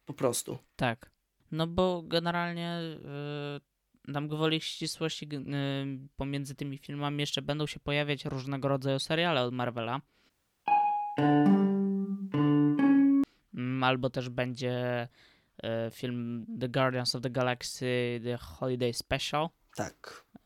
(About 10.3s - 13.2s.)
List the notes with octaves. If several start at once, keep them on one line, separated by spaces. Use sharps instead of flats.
G#5
D3
G3
D3
C#4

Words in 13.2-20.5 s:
Mm, Albo też będzie y, film The Guardians of the Galaxy The Holiday Special, Tak.